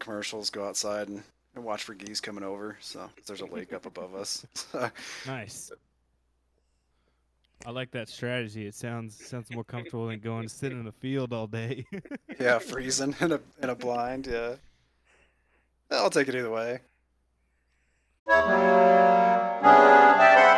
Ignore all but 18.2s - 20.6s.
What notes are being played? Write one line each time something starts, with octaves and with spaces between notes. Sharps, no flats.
E2 E4 C#5
F#3 G3 A#3
C3 G3 B3 C#4 D4 G#4
D5 E5 G5 A5
C5 E5 F#5 B5 C6